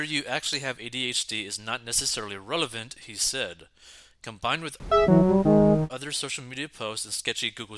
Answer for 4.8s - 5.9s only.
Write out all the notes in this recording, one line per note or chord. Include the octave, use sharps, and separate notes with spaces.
G#4 E5
E3 F#3
G3
D#3 G#3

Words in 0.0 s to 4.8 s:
you actually have ADHD is not necessarily relevant, he said. Combined with